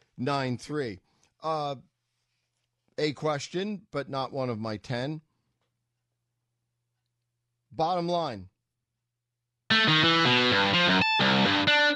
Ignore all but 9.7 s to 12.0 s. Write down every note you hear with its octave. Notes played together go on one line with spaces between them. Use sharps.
A3
D#3
E3
B2
G2
F3
F#2
A5
C2
G2
D4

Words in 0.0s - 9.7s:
nine three. Uh, a question, but not one of my ten. Bottom line.